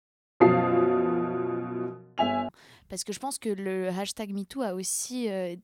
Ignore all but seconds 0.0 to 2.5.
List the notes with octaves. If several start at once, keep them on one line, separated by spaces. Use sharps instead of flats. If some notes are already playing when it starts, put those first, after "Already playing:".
F#2 B2 F3 F5 A5 C7
G1 E5 G#5 F7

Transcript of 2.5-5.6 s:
parce que je pense que le hashtag MeToo a aussi,